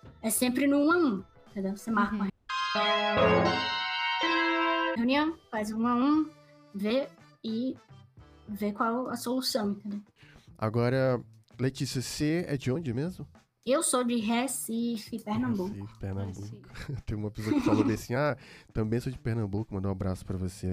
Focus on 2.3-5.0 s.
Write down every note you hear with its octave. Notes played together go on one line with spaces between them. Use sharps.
C6 D#6 F6 G6 G#6
G#3 E5 G#5 G#6
F2 A2 G#3 C#5 G#6
F#5 A#5 C6 E6 G6
E4 C5 A#5